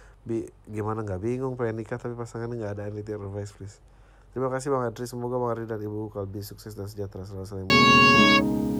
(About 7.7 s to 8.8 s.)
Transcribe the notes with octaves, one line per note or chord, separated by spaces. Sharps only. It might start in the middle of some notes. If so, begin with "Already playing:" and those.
Already playing: E1 D#2 C#3 G#3 C#5
C#2 C#3 G#3 D#4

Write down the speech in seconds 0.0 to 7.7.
Bi gimana? Nggak bingung pengen nikah tapi pasangannya nggak ada. Anything advice please. Terima kasih Bang Adri, semoga Bang Adri dan Ibu Kalbi sukses dan sejahtera selalu saling